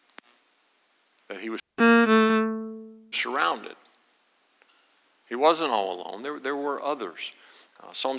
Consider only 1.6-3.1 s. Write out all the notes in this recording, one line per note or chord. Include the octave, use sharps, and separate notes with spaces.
A#3
A3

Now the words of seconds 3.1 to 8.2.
surrounded. He wasn't all alone, there, there were others. Uh, Psalm